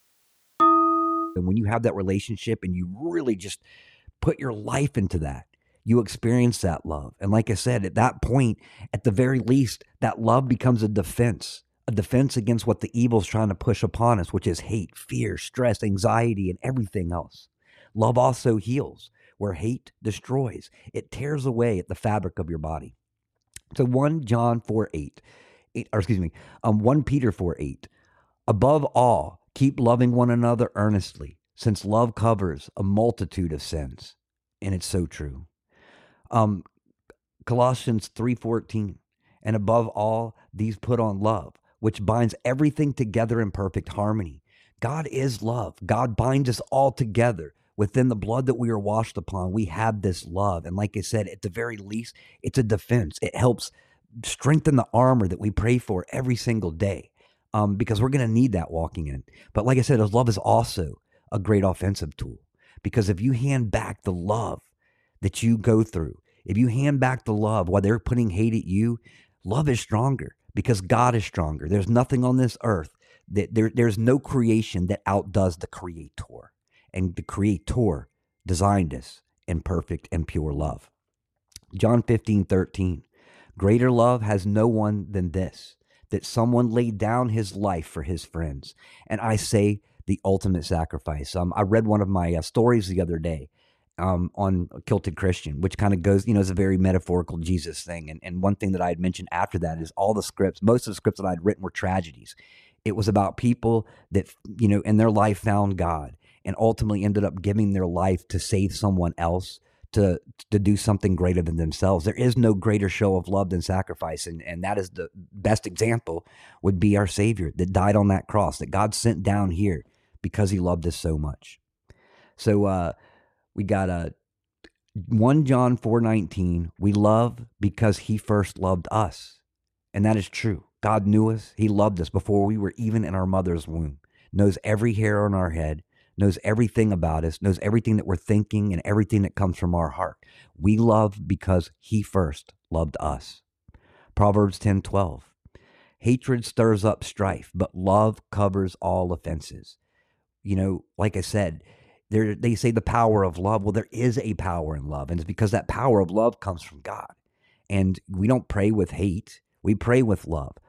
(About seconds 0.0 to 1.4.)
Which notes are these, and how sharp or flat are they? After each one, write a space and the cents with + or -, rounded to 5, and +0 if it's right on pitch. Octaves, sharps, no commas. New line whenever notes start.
E4 +0 E5 +0 D#6 +0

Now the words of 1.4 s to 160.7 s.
And when you have that relationship and you really just put your life into that, you experience that love. And like I said, at that point, at the very least, that love becomes a defense, a defense against what the evil is trying to push upon us, which is hate, fear, stress, anxiety, and everything else. Love also heals, where hate destroys. It tears away at the fabric of your body. So 1 John 4 8, eight or excuse me, um, 1 Peter 4 8. Above all, keep loving one another earnestly, since love covers a multitude of sins. And it's so true. Um, Colossians 3:14. And above all, these put on love, which binds everything together in perfect harmony. God is love. God binds us all together within the blood that we are washed upon. We have this love. And like I said, at the very least, it's a defense. It helps strengthen the armor that we pray for every single day um, because we're going to need that walking in. But like I said, love is also a great offensive tool because if you hand back the love that you go through, if you hand back the love while they're putting hate at you, love is stronger because God is stronger. There's nothing on this earth that there, there's no creation that outdoes the creator. And the creator designed us in perfect and pure love. John 15, 13. Greater love has no one than this, that someone laid down his life for his friends. And I say the ultimate sacrifice. Um, I read one of my uh, stories the other day um, on Kilted Christian, which kind of goes, you know, is a very metaphorical Jesus thing. And, and one thing that I had mentioned after that is all the scripts, most of the scripts that I'd written were tragedies. It was about people that, you know, in their life found God and ultimately ended up giving their life to save someone else to to do something greater than themselves. There is no greater show of love than sacrifice, and and that is the best example would be our Savior that died on that cross that God sent down here because He loved us so much. So uh, we got a one John four nineteen. We love because He first loved us, and that is true. God knew us. He loved us before we were even in our mother's womb. Knows every hair on our head knows everything about us, knows everything that we're thinking and everything that comes from our heart. We love because he first loved us. Proverbs 10 12. Hatred stirs up strife, but love covers all offenses. You know, like I said, there, they say the power of love. Well, there is a power in love, and it's because that power of love comes from God. And we don't pray with hate, we pray with love.